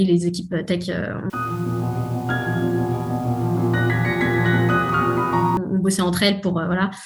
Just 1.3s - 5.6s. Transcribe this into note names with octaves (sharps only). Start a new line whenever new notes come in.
A#2 D#6 F#6
F3
A#2
B2
B2
B2
A#2 F6 G#6
F3
A#2
B2
B2
B2
A#2
F3
A#2
A#2 F#6 A#6
F3 G#6 B6
A#2 A#6 C#7
A#2 G#6 B6
F3
F#6 A#6
A#2
A#2 D#6 F#6
F3 D#6
C#6 F6
A#2
A#2 B5 D#6
F3 A#5 C#6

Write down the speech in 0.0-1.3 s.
Les équipes tech euh,